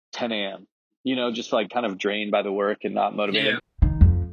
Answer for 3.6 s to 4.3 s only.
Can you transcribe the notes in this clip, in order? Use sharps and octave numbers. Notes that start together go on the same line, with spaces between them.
D#3
F2